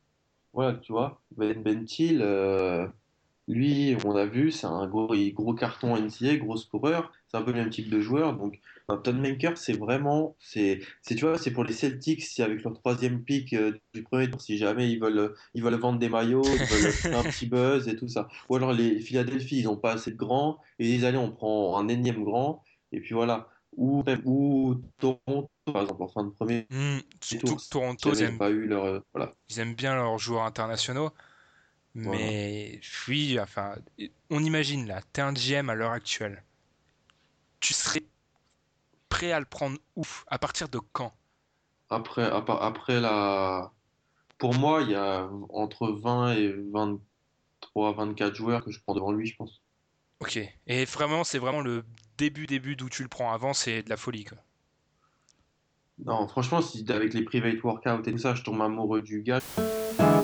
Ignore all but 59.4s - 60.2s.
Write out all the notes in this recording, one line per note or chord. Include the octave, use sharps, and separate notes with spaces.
A3
D3 E3 G#3 E4